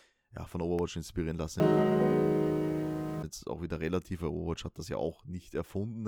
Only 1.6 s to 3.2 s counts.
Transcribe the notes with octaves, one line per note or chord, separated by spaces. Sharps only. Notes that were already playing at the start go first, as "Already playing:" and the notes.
Already playing: D#3 F#3 G#3 D#4
G#3
G#3
B3